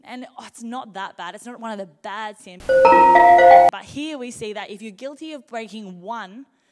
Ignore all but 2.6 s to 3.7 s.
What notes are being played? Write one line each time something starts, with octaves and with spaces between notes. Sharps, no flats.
C5
A#4 A#5
F4
F4 F5
C5 F5
G5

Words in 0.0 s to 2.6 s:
And oh, it's not that bad. It's not one of the bad sin.